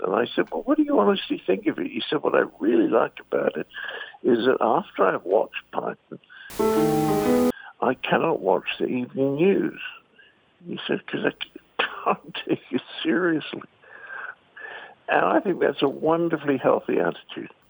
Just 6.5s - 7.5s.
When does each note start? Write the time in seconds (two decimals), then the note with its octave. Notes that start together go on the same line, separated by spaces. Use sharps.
6.59 A3
6.76 D#3
6.92 D#3
7.08 G#3
7.25 B3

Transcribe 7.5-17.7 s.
I cannot watch the evening news. He said, because I can't take it seriously. And I think that's a wonderfully healthy attitude.